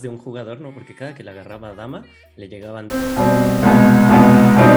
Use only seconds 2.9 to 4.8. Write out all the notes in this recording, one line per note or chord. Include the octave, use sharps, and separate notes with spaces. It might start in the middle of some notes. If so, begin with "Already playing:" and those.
Already playing: C4
B2 G3 C4
C2 B2 G#3 B3
C2 B2 G#3 B3
B2 G3 C4 D#4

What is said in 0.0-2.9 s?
de un jugador, ¿no? Porque cada que la agarraba Dama le llegaban